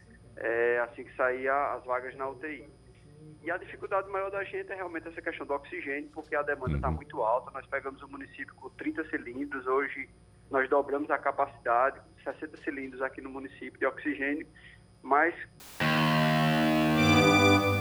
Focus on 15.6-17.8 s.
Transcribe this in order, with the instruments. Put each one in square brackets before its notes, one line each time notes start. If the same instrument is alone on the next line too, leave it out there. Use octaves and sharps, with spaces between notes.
[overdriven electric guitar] D#2
[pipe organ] G2 B3 D6